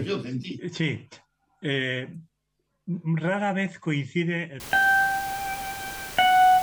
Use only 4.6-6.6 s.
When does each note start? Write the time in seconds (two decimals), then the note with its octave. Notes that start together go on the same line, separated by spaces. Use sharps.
4.73 G5
6.18 F#5